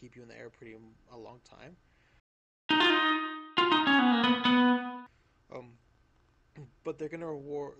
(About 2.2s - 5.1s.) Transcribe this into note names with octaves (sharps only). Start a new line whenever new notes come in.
D#4
F4
D#4
F4
D#4
C#4
B3
A#3
B3
B3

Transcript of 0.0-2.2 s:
keep you in the air pretty a long time.